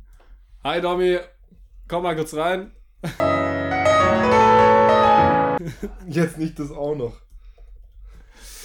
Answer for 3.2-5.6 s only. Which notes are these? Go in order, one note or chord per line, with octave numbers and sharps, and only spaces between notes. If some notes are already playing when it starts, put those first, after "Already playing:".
Already playing: F#2 C#3 E3 D#5 E5
F#5
D#5
A2 F#3 C#5
C#5
B4
A4
B4
C#5
D#5
G#5
E2 C#3 E3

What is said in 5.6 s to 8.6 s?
Jetzt nicht das auch noch.